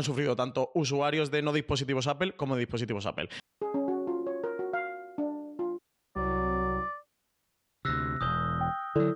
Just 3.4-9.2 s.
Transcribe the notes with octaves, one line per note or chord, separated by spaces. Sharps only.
G#4
C#4
F#4
F4
C#5
A#4
F#4
F5
D4
F4
C2 F#3 D5
D2 C3 E6 F#6 A#6
E1 E2 D#6 G6 G7
G5
D3 F#3 E4 A4 D5